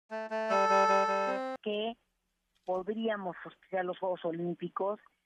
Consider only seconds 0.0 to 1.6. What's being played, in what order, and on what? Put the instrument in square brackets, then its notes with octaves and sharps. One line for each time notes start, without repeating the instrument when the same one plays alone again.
[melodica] A3
A3
G3 A4
G3
G3
G3
C4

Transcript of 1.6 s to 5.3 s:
qué podríamos auspiciar los Juegos Olímpicos